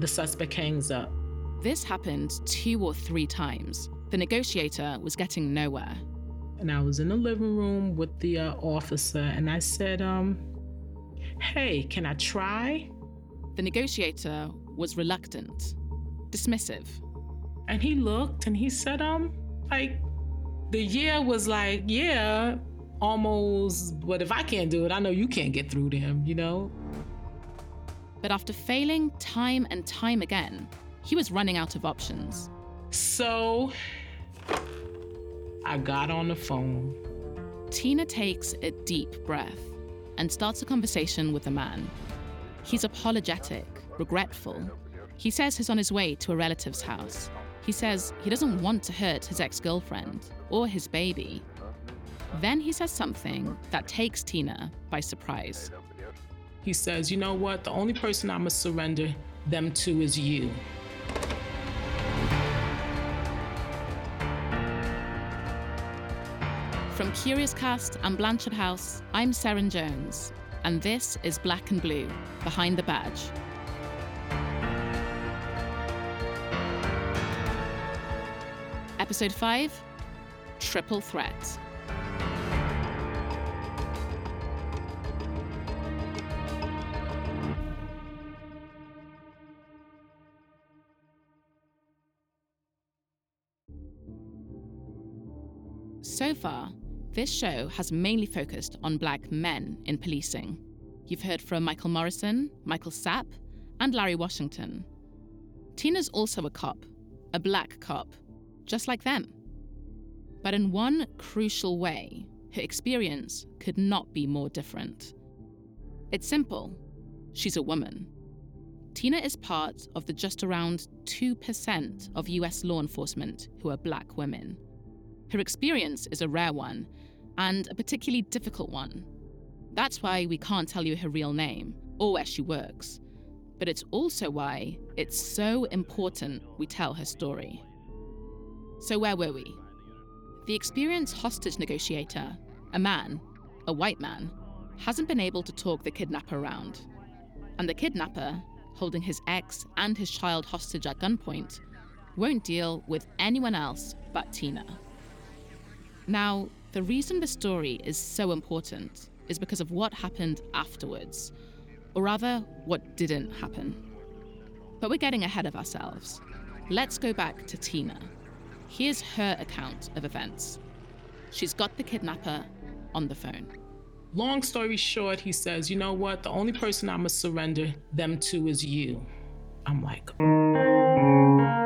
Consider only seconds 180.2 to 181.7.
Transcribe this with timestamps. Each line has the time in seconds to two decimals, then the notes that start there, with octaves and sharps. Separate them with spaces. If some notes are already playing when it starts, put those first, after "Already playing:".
Already playing: D#3
180.55 C4
180.97 C#3
181.39 A#3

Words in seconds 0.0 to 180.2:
the suspect hangs up. This happened two or three times. The negotiator was getting nowhere. And I was in the living room with the uh, officer, and I said, um, hey, can I try? The negotiator was reluctant, dismissive. And he looked and he said, um, like, the year was like, yeah, almost, but if I can't do it, I know you can't get through to him, you know? But after failing time and time again, he was running out of options. So I got on the phone. Tina takes a deep breath and starts a conversation with the man. He's apologetic, regretful. He says he's on his way to a relative's house. He says he doesn't want to hurt his ex girlfriend or his baby. Then he says something that takes Tina by surprise. He says, You know what? The only person going to surrender them to is you. From Curious Cast and Blanchard House, I'm Seren Jones, and this is Black and Blue Behind the Badge. Episode 5 Triple Threat. So far, this show has mainly focused on black men in policing. You've heard from Michael Morrison, Michael Sapp, and Larry Washington. Tina's also a cop, a black cop, just like them. But in one crucial way, her experience could not be more different. It's simple she's a woman. Tina is part of the just around 2% of US law enforcement who are black women. Her experience is a rare one, and a particularly difficult one. That's why we can't tell you her real name or where she works. But it's also why it's so important we tell her story. So, where were we? The experienced hostage negotiator, a man, a white man, hasn't been able to talk the kidnapper around. And the kidnapper, holding his ex and his child hostage at gunpoint, won't deal with anyone else but Tina. Now, the reason the story is so important is because of what happened afterwards, or rather, what didn't happen. But we're getting ahead of ourselves. Let's go back to Tina. Here's her account of events. She's got the kidnapper on the phone. Long story short, he says, You know what? The only person I'm going to surrender them to is you. I'm like,